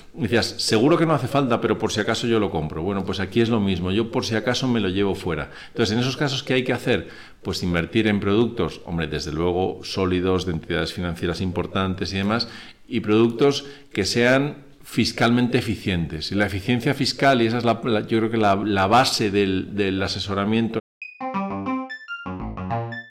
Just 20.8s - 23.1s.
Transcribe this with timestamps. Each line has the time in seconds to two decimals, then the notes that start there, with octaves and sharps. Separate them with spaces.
21.02 D#7
21.21 C4
21.34 G3
21.50 G2
21.66 C4
21.90 A6
22.08 F6
22.26 F#2
22.39 A1
22.57 F#2
22.70 A#2
22.92 A6